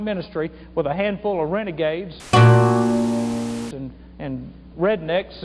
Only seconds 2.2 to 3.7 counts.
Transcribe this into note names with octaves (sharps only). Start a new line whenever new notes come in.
A#2 D4 F#4